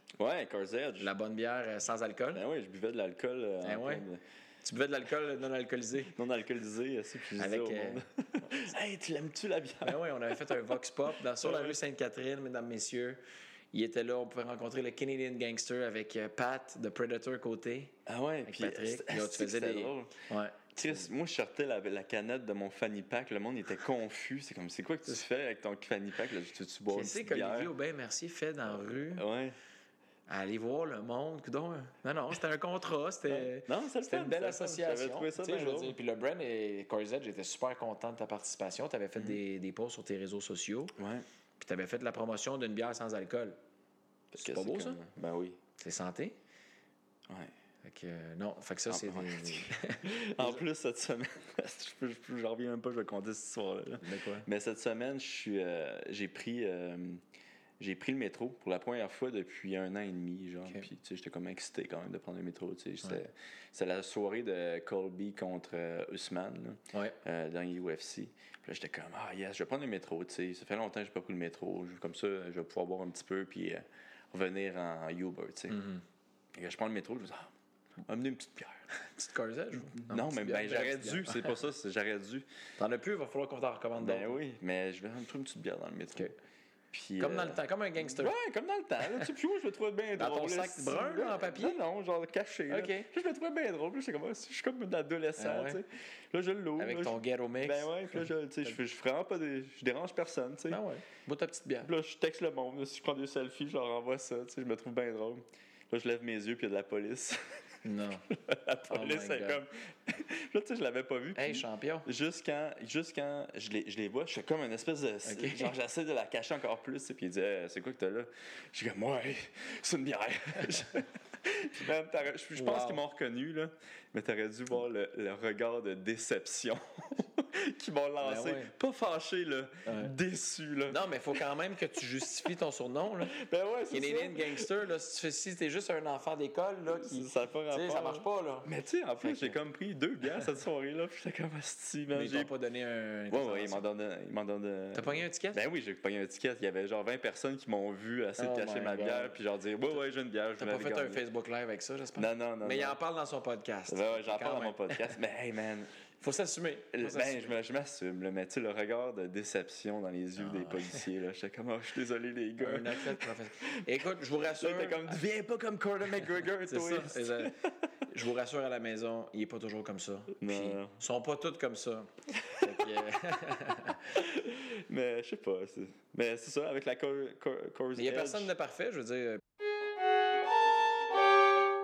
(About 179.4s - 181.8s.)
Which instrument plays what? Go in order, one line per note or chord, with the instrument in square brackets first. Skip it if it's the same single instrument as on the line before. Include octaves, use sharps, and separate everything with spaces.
[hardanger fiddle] G#4
F#4 G#4
A#4 A5
G4 C#5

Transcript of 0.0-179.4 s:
Ouais, Cars Edge. la bonne bière euh, sans alcool. Ben oui, je buvais de l'alcool euh, Eh en ouais. de- Tu buvais de l'alcool non alcoolisé? non alcoolisé, aussi, puis je disais Avec, au euh, monde... hey, tu l'aimes-tu, la bière? Ben oui, on avait fait un Vox Pop dans, sur la rue Sainte-Catherine, mesdames, messieurs. Il était là, on pouvait rencontrer le Canadian Gangster avec euh, Pat de Predator côté, Ah ouais, avec puis... Patrick. Puis là, tu faisais des. drôle. Ouais. Chris, moi, je sortais la, la canette de mon fanny pack. Le monde était confus. C'est comme, c'est quoi que tu fais avec ton fanny pack? Là, tu, tu bois une bière? Olivier Aubin Mercier fait dans la rue? Ouais. À aller voir le monde. coudonc. Non, non, c'était un contrat. C'était. Non, fun, une belle association. Trouvé ça Tu sais, bien je veux drôle. dire, Puis le brand et Coors Edge, j'étais super content de ta participation. Tu avais fait des, des posts sur tes réseaux sociaux. Ouais. Puis tu avais fait la promotion d'une bière sans alcool. C'est pas beau, ça? Ben oui. C'est santé? Ouais. Fait que, euh, non, fait que ça, Ah, c'est des. En plus, cette semaine, je reviens même pas, je vais compter cette histoire-là. là. De quoi? Mais cette semaine, je suis, euh, j'ai pris, euh, j'ai pris le métro pour la première fois depuis un an et demi, genre. Puis, tu sais, j'étais comme excité quand même de prendre le métro. Tu sais, c'était, c'était la soirée de Colby contre euh, Usman, là, Ouais. euh, dans UFC. Puis là, j'étais comme, ah yes, je vais prendre le métro. Tu sais, ça fait longtemps que j'ai pas pris le métro. Comme ça, je vais pouvoir boire un petit peu puis euh, revenir en Uber. Tu sais. Mm-hmm. Et je prends le métro, je me dis, ah, amener une petite bière. Petite Coors Edge? ou- Non, petite mais ben, j'aurais petite dû, c'est pas ça, j'aurais dû. T'en as plus, il va falloir qu'on t'en recommande Ben oui, mais je vais trouver une petite bière dans le métro. Puis, Comme dans euh, le temps, comme un gangster. Ouais, comme dans le temps. Là, tu sais, puis moi, je me trouvais bien Dans drôle. ton là, sac brun, là, en papier? Non, non, genre caché. Ok. Puis je me trouvais bien drôle. Puis comme, ah, je suis comme un adolescent, Ah tu sais. Là, je l'ouvre. Avec ton ghetto mix. Ben ouais, puis là, je, tu sais, je, je vraiment pas des. Je dérange personne, tu sais. Ben ouais. Bois ta petite bière. Puis là, je texte le monde. si je prends des selfies, je leur envoie ça. Tu sais, je me trouve bien drôle. Là, je lève mes yeux, puis il y a de la police. Non. la police, c'est God. comme. là, tu sais, je l'avais pas vu. Hey, champion. Juste quand je, les, je les vois, je fais comme une espèce de. Genre, j'essaie de la cacher encore plus. sais, Puis il dit, Hey, c'est quoi que t'as là? Je suis comme, ouais, c'est une bière. Même, je, je pense Wow. qu'ils m'ont reconnu, là. Mais t'aurais dû voir le, le regard de déception qu'ils m'ont lancé. Ben ouais. Pas fâché, là. Ouais. Déçu, là. Non, mais il faut quand même que tu justifies ton surnom. Là. Ben ouais, c'est Canadian ça. Gangster, là, si tu fais si t'es juste un enfant d'école là, qui. Ça pas rapport, ça marche là. pas, là. Mais tu sais, en plus, j'ai comme pris deux bières cette soirée-là. Puis j'étais comme, asti, man. Mais j'ai- pas donné un. Ouais, ouais, ils m'en donnent. Ils m'en donnent. T'as pogné un ticket? Ben oui, j'ai pogné un ticket. Il y avait genre 20 personnes qui m'ont vu essayer Oh de cacher my ma God. bière, puis genre dire Ouais, ouais, j'ai une bière. je T'as pas fait un. Facebook Live avec ça, j'espère? Non, non, non. Mais il en parle dans son podcast. Ouais, j'en parle dans mon podcast. Mais hey, man. Faut s'assumer. Faut Ben, s'assumer. je me- je m'assume, mais tu sais, le regard de déception dans les yeux Ah, des ouais. policiers, là. J'étais comme, oh, je suis désolé, les gars. Un athlète professionnel. Écoute, je vous rassure. Là, comme, deviens pas comme Conor McGregor, C'est toi. ça. Je vous rassure à la maison, il est pas toujours comme ça. Puis, ils sont pas tous comme ça. Euh, Mais je sais pas. c'est- Mais c'est ça, avec la Coors il y a personne de parfait, je veux dire,